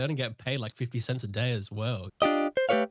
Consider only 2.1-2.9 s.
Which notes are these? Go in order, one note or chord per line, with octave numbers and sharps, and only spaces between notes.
D4 F4 G4 D#5
C5
A3 G4 G#4 B4 C#5 F5